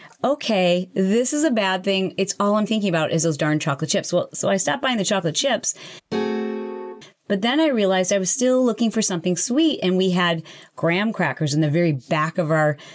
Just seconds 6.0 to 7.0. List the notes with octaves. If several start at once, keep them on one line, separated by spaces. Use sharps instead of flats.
A3 C4 F#4 G#4 A4